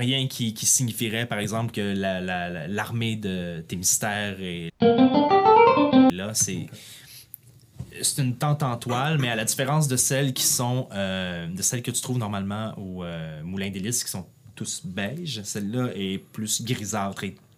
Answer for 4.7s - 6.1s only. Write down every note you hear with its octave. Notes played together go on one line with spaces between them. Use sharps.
A#3
C4
D4
G4
A4
A#4
C5
D4
C4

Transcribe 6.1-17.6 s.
là. C'est, c'est une tente en toile, mais à la différence de celles qui sont, euh, de celles que tu trouves normalement au euh, Moulin d'Hélice, qui sont tous beiges, celle-là est plus grisâtre et